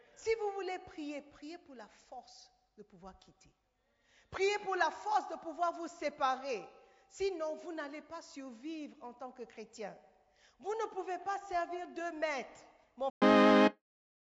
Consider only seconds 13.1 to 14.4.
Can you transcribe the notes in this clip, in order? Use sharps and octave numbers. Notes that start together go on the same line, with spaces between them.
G#3 C4 D#4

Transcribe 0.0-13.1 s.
Si vous voulez prier, priez pour la force de pouvoir quitter. Priez pour la force de pouvoir vous séparer. Sinon, vous n'allez pas survivre en tant que chrétien. Vous ne pouvez pas servir deux maîtres, mon